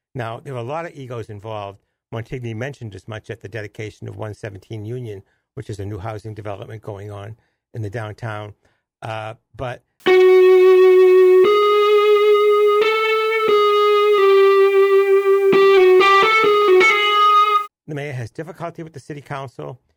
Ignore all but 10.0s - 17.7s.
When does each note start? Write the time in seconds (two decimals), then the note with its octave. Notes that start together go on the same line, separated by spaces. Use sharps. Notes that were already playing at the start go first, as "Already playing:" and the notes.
10.07 F#4
11.45 G#4
12.81 A4
13.49 G#4
14.18 G4
15.54 G4
15.77 F#4
16.00 G4
16.22 A4
16.44 G#4
16.68 F#4
16.80 A4
16.90 G#4